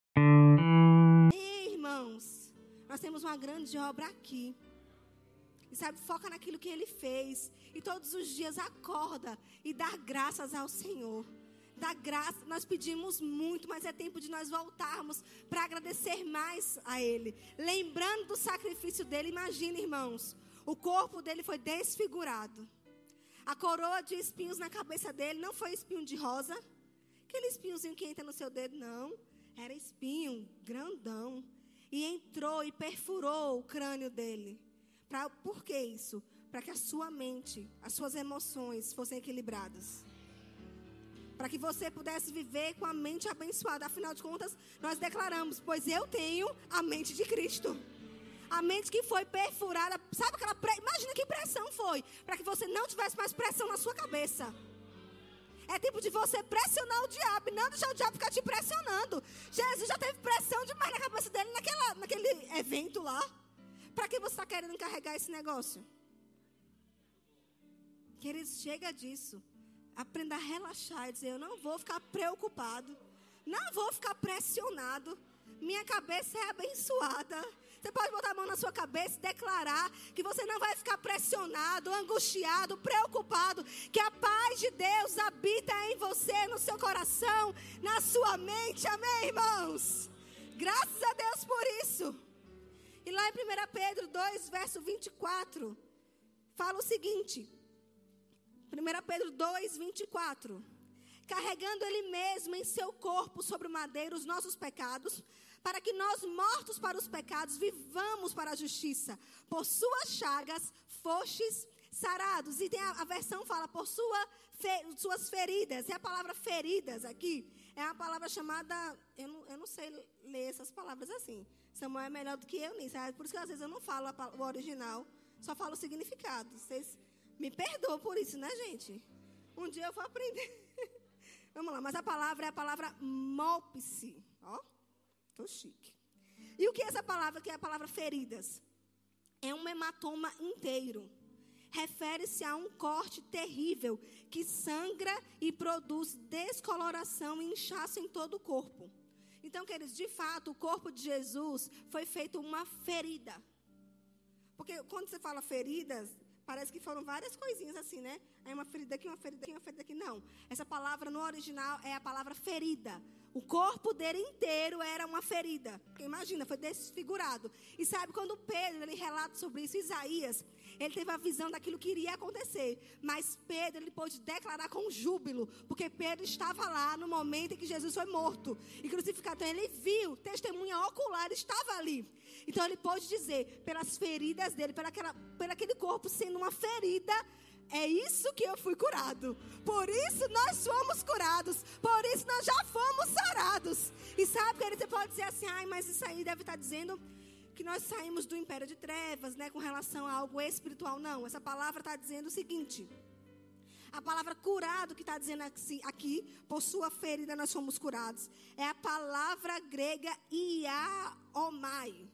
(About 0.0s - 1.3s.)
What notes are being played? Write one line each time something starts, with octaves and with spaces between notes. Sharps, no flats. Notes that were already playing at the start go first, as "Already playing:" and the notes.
D3
E3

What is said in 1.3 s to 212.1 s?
Ei, irmãos, nós temos uma grande obra aqui. E sabe, foca naquilo que ele fez. E todos os dias acorda e dá graças ao Senhor. da graça, nós pedimos muito, mas é tempo de nós voltarmos para agradecer mais a Ele. Lembrando do sacrifício dele, imagina, irmãos, o corpo dele foi desfigurado. A coroa de espinhos na cabeça dele não foi espinho de rosa, aquele espinhozinho que entra no seu dedo, não. Era espinho grandão. E entrou e perfurou o crânio dele. Pra, por que isso? Para que a sua mente, as suas emoções fossem equilibradas para que você pudesse viver com a mente abençoada. Afinal de contas, nós declaramos: Pois eu tenho a mente de Cristo. A mente que foi perfurada. Sabe aquela. Pre... Imagina que pressão foi. Para que você não tivesse mais pressão na sua cabeça. É tempo de você pressionar o diabo, e não deixar o diabo ficar te pressionando. Jesus já teve pressão demais na cabeça dele naquela, naquele evento lá. Para que você está querendo carregar esse negócio? Queridos, chega disso. Aprenda a relaxar e dizer: Eu não vou ficar preocupado, não vou ficar pressionado. Minha cabeça é abençoada. Você pode botar a mão na sua cabeça e declarar que você não vai ficar pressionado, angustiado, preocupado. Que a paz de Deus habita em você, no seu coração, na sua mente. Amém, irmãos? Graças a Deus por isso. E lá em 1 Pedro 2, verso 24, fala o seguinte. 1 Pedro 2, 24. Carregando Ele mesmo em seu corpo sobre o madeiro os nossos pecados, para que nós, mortos para os pecados, vivamos para a justiça. Por suas chagas fostes sarados. E tem a, a versão fala por sua, fe, suas feridas. E a palavra feridas aqui é uma palavra chamada. Eu não, eu não sei ler essas palavras assim. Samuel é melhor do que eu nisso. É por isso que às vezes eu não falo a, o original, só falo o significado. Vocês me perdoa por isso, né, gente? Um dia eu vou aprender. Vamos lá, mas a palavra é a palavra mopse. Ó, tô chique. E o que é essa palavra, que é a palavra feridas? É um hematoma inteiro. Refere-se a um corte terrível que sangra e produz descoloração e inchaço em todo o corpo. Então, queridos, de fato, o corpo de Jesus foi feito uma ferida. Porque quando você fala feridas, Parece que foram várias coisinhas assim, né? Aí uma ferida aqui, uma ferida aqui, uma ferida aqui. Não. Essa palavra no original é a palavra ferida. O corpo dele inteiro era uma ferida. Porque imagina, foi desfigurado. E sabe, quando Pedro ele relata sobre isso, Isaías, ele teve a visão daquilo que iria acontecer. Mas Pedro ele pôde declarar com júbilo, porque Pedro estava lá no momento em que Jesus foi morto e crucificado. Então ele viu, testemunha ocular, estava ali. Então ele pôde dizer, pelas feridas dele, pela aquela, pelo aquele corpo sendo uma ferida, é isso que eu fui curado. Por isso nós fomos curados. Por isso nós já fomos sarados. E sabe, que você pode dizer assim, ai, mas isso aí deve estar dizendo que nós saímos do império de trevas, né, com relação a algo espiritual. Não, essa palavra está dizendo o seguinte. A palavra curado que está dizendo aqui, por sua ferida nós fomos curados. É a palavra grega iaomai.